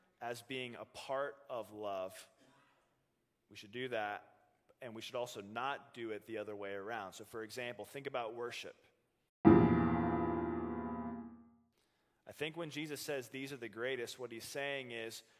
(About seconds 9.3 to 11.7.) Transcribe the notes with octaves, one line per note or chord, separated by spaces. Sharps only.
E2 G2 A#2 E3 F3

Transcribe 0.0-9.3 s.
as being a part of love. We should do that, and we should also not do it the other way around. So, for example, think about worship.